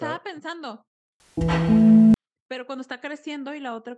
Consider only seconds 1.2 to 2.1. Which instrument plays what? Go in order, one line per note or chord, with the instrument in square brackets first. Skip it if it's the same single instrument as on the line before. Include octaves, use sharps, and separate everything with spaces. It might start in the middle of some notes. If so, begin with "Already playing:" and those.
[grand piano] E3
A3